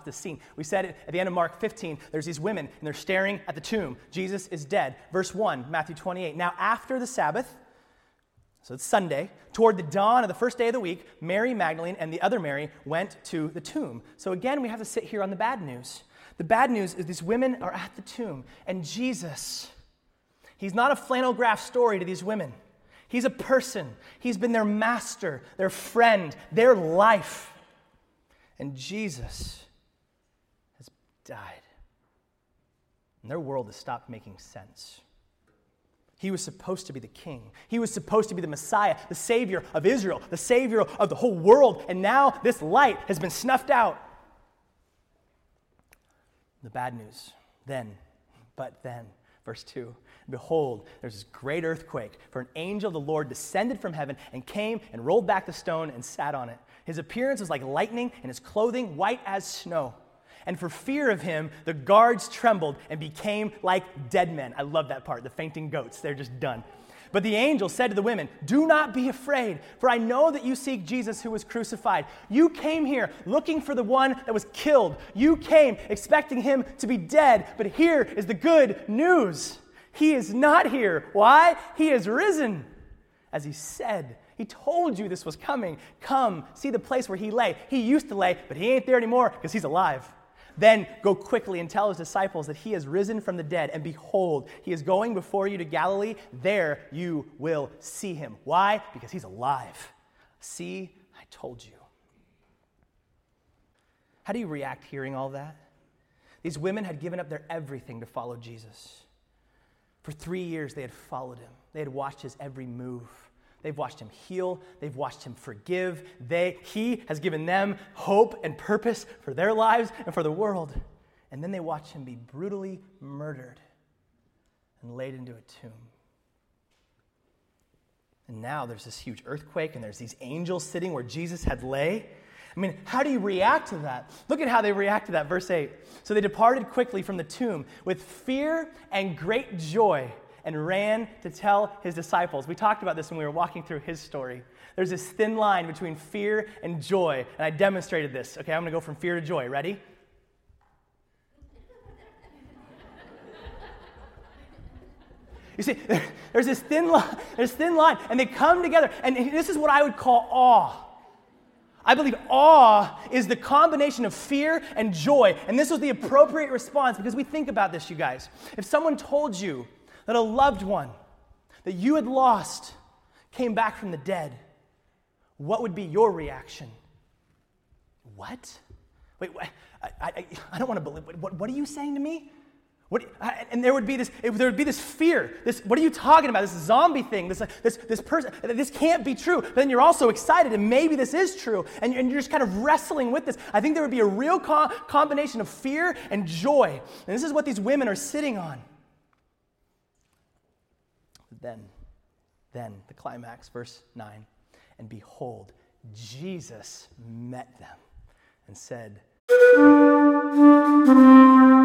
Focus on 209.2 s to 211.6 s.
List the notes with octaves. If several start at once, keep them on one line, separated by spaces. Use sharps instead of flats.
B4
B4
D4
D4
D4
C4
C4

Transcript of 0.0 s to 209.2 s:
this scene. We said it at the end of Mark 15. There's these women, and they're staring at the tomb. Jesus is dead. Verse 1, Matthew 28. Now, after the Sabbath, so it's Sunday, toward the dawn of the first day of the week, Mary Magdalene and the other Mary went to the tomb. So again, we have to sit here on the bad news. The bad news is these women are at the tomb, and Jesus, he's not a flannel graph story to these women. He's a person. He's been their master, their friend, their life. And Jesus has died. And their world has stopped making sense. He was supposed to be the king. He was supposed to be the Messiah, the Savior of Israel, the Savior of the whole world. And now this light has been snuffed out. The bad news then, but then, verse 2 Behold, there's this great earthquake, for an angel of the Lord descended from heaven and came and rolled back the stone and sat on it. His appearance was like lightning, and his clothing white as snow. And for fear of him, the guards trembled and became like dead men. I love that part, the fainting goats. They're just done. But the angel said to the women, Do not be afraid, for I know that you seek Jesus who was crucified. You came here looking for the one that was killed. You came expecting him to be dead, but here is the good news. He is not here. Why? He is risen. As he said, he told you this was coming. Come, see the place where he lay. He used to lay, but he ain't there anymore because he's alive. Then go quickly and tell his disciples that he has risen from the dead, and behold, he is going before you to Galilee. There you will see him. Why? Because he's alive. See, I told you. How do you react hearing all that? These women had given up their everything to follow Jesus. For three years, they had followed him, they had watched his every move. They've watched him heal. They've watched him forgive. They, he has given them hope and purpose for their lives and for the world. And then they watch him be brutally murdered and laid into a tomb. And now there's this huge earthquake, and there's these angels sitting where Jesus had lay. I mean, how do you react to that? Look at how they react to that. Verse 8. So they departed quickly from the tomb with fear and great joy and ran to tell his disciples. We talked about this when we were walking through his story. There's this thin line between fear and joy, and I demonstrated this. Okay, I'm going to go from fear to joy. Ready? You see, there's this thin line, there's thin line, and they come together, and this is what I would call awe. I believe awe is the combination of fear and joy. And this was the appropriate response because we think about this, you guys. If someone told you that a loved one that you had lost came back from the dead, what would be your reaction? What? Wait, I, I, I don't want to believe. What, what are you saying to me? What, and there would be this, there would be this fear. This, what are you talking about? This zombie thing. This, this, this person. This can't be true. But then you're also excited, and maybe this is true, and, and you're just kind of wrestling with this. I think there would be a real co- combination of fear and joy. And this is what these women are sitting on. Then, then the climax, verse nine, and behold, Jesus met them and said,